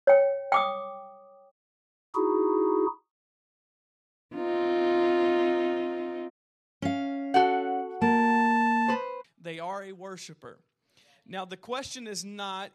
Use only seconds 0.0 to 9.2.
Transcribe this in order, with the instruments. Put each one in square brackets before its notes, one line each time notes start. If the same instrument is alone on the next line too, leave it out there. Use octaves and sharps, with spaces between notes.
[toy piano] C#5 G5
G5 D6 D#6
[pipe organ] D#4 E4 F#4 G#4
[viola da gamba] C4 D#4 F4
[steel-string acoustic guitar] C#4 F5
[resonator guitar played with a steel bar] F#4 A4 F#5
[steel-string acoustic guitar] A#3 [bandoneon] A5
[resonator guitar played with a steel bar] B4 C5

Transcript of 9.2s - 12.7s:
they are a worshiper. Now, the question is not